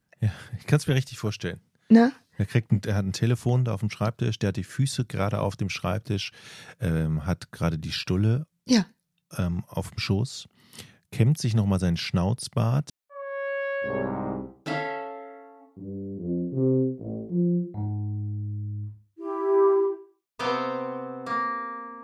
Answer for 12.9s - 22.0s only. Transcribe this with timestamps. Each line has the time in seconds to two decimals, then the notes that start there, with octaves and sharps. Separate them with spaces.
13.12 C#5
13.83 C2 G#2
14.66 C#4 A4 E5 F5
15.77 G2
16.17 F2
16.52 C3
16.99 A1
17.30 F3
17.74 G#2
19.18 E4 G4
20.39 C3 B3 C4 F5 G5
21.26 A#3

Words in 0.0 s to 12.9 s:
Ja, ich kann es mir richtig vorstellen. Na? Er kriegt ein, er hat ein Telefon da auf dem Schreibtisch, der hat die Füße gerade auf dem Schreibtisch, ähm, hat gerade die Stulle ja. ähm, auf dem Schoß kämmt sich nochmal sein Schnauzbart,